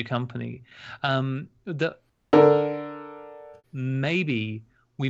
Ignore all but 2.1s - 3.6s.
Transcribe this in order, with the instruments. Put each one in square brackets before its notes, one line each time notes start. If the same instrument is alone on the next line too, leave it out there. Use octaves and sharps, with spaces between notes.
[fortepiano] D3 A#4